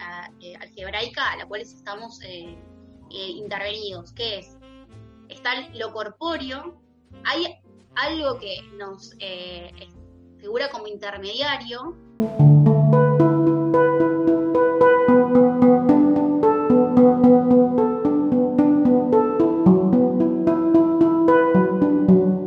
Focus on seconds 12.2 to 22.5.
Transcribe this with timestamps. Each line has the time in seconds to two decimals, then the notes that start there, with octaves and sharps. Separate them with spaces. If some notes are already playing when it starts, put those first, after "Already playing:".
Already playing: A3
12.39 D3
12.66 A3
12.93 B4
13.20 E4
13.47 E4
13.74 B4
14.00 E4
14.28 E4
14.55 B4
14.81 B4
15.08 B3
15.35 B3
15.62 B3
15.89 D4
16.16 D4
16.43 A4
16.70 B3
16.97 B3
17.24 B3
17.51 B3
17.78 A4
18.05 D4
18.32 B3
18.58 D4
18.85 B3
19.13 A4
19.40 E4
19.66 F#3
19.93 B3
20.20 E4
20.47 E4
20.75 E4
21.01 E4
21.28 B4
21.55 F#3
21.82 D4
22.09 F#3